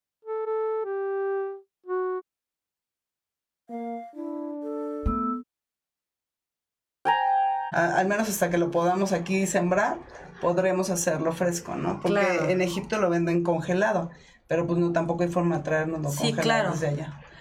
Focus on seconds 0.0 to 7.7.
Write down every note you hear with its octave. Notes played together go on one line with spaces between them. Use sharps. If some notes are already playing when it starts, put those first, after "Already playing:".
A4
A4
G4
F#4
A#3 F5
D4 E4
A4
A3 B3 E6
G5 G#5 A#5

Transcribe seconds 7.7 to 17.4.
a- al menos hasta que lo podamos aquí sembrar, podremos hacerlo fresco, ¿no? Porque Claro. en Egipto lo venden congelado, pero pues no tampoco hay forma de traernos Sí, congelado claro. desde allá.